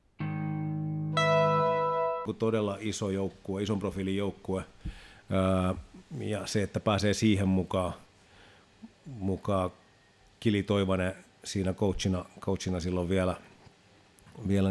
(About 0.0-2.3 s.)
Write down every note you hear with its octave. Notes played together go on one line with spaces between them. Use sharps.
G#2 D#3
B4 E5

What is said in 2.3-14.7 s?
kuin todella iso joukkue, ison profiilin joukkue. Ja se, että pääsee siihen mukaan, mukaan Kili Toivonen siinä coachina, coachina silloin vielä, vielä